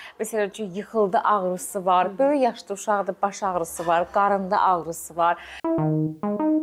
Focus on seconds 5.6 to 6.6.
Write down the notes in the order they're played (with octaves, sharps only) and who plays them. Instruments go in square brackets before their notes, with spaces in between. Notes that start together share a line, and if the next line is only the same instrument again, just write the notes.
[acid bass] E4
D#3
G#3
D#4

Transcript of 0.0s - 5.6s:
məsələn üçün yıxıldı ağrısı var, böyük yaşlı uşaqda baş ağrısı var, qarında ağrısı var,